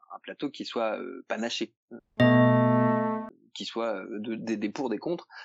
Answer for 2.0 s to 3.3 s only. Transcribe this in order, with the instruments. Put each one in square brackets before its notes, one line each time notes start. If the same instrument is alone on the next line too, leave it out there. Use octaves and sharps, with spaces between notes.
[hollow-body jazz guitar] B2 [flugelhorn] A3 [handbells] D#5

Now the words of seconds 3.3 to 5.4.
qui soit de, des, des pour des contre